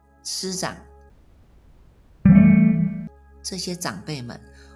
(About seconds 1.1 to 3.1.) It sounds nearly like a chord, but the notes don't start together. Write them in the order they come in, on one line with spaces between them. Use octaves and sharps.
G3 E3 A#3 A3